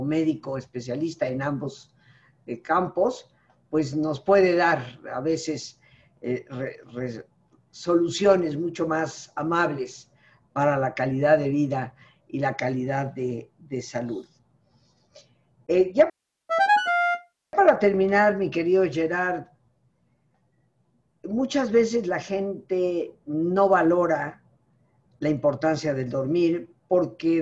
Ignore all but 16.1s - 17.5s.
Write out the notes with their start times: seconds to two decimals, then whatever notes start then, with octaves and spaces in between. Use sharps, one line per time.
16.50 E5
16.59 G5
16.68 G#5
16.77 F#6
16.86 F5